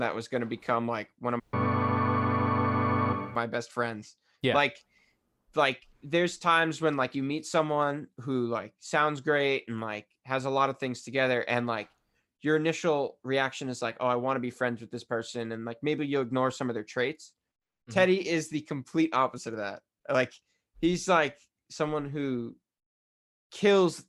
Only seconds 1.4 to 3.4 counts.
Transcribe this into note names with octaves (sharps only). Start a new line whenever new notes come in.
G2 B2 A3 D4 C#6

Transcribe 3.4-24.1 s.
my best friends. Yeah. Like like there's times when like you meet someone who like sounds great and like has a lot of things together and like your initial reaction is like, "Oh, I want to be friends with this person." And like maybe you ignore some of their traits. Mhm. Teddy is the complete opposite of that. Like he's like someone who kills